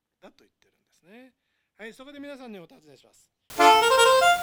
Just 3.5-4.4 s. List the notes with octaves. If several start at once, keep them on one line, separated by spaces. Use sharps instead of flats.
D4 F4 A4
A#4
C5
A#4
C5
F5